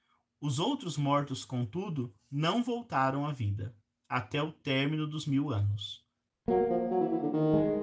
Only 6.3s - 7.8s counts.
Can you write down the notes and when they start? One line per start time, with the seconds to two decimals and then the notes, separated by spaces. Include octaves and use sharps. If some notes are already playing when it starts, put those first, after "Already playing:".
6.48 F#3 A#3
6.70 F3
6.91 F#3
7.01 E3
7.12 E3
7.22 D3
7.33 D#3
7.53 G#3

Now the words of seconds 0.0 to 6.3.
Os outros mortos, contudo, não voltaram à vida, até o término dos mil anos.